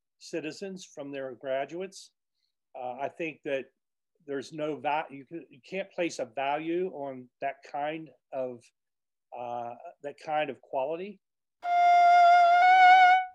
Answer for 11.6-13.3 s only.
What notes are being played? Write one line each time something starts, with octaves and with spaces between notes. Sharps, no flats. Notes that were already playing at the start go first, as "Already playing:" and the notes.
F5
F#5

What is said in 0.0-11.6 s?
citizens from their graduates. Uh, I think that there's no value. You, can't place a value on that kind of uh, that kind of quality.